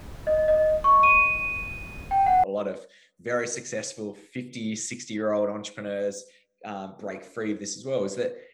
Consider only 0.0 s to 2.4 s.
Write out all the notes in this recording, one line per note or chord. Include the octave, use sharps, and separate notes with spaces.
D#5
D#5
C#6
D#7
G5
F#5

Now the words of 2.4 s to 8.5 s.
a lot of very successful 50, 60 year old entrepreneurs uh, break free of this as well, is that